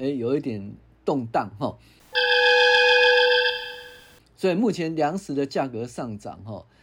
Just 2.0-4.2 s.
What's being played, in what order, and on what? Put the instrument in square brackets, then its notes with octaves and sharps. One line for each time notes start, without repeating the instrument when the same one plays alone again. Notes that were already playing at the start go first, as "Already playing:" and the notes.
[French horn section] B4 [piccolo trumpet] G#5 [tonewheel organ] A5 G6 G#6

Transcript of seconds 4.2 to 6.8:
所以目前粮食的价格上涨哈。